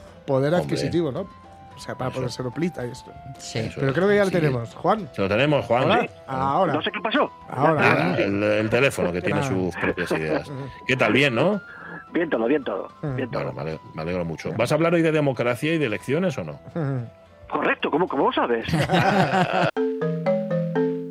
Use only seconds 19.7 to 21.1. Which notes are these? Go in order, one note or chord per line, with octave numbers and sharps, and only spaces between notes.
C4 A4
E3 A#4
G#3 C#5
E3 C5
C4 A4